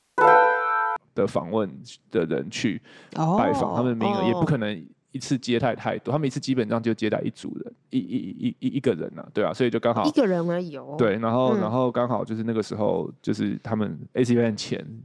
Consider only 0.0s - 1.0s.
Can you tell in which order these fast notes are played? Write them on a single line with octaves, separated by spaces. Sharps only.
B4 A4 F5 G5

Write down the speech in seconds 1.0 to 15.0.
的访问的人去拜访，他们的名额也不可能。一次接待太多，他们一次基本上就接待一组人，一一一一一个人呐、啊，对啊，所以就刚好一个人而已哦。对，然后、嗯、然后刚好就是那个时候，就是他们 ACVIM 前